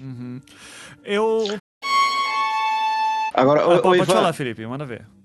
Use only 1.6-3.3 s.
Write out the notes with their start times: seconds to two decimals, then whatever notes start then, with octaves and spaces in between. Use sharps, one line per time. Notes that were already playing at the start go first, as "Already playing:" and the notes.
1.84 C6 C#6
2.27 A5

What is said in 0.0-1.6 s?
Uhum. Eu.